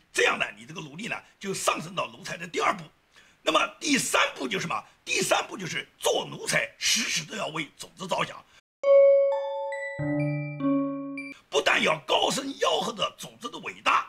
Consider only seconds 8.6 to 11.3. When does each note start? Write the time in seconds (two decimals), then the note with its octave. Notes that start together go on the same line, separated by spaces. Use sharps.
8.83 C#5
9.32 A5
9.72 B6
9.99 D3
10.20 D7
10.60 C#4
11.17 D7